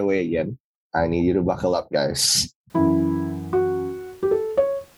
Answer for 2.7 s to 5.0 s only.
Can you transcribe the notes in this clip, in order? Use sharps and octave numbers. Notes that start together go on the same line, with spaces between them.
F#2 E3 E4
F#4
G4
A4
C#5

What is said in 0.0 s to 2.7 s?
away again i need you to buckle up guys